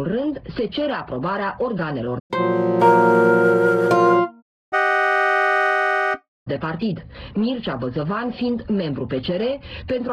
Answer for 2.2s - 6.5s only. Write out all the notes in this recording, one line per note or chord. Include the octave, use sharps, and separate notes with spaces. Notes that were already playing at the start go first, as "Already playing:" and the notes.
A#2 F3 F#3 C5
A#3 A#4
F4
G4 D#5 F#5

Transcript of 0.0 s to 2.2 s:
rând, se cere aprobarea organelor